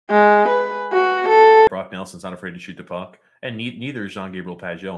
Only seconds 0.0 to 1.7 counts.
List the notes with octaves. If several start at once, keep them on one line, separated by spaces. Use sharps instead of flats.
G#3
B4
F#4
A4